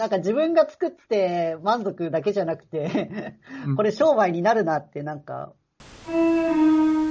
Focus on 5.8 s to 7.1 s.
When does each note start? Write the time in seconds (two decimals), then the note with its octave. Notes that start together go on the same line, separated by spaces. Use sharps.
6.07 E4
6.50 D#4